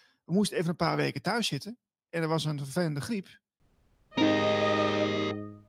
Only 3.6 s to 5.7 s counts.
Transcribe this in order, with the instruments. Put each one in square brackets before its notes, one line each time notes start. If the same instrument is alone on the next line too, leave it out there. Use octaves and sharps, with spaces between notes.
[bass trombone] G#2 [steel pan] C4 D#4 [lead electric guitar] G4 A#4 [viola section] D#5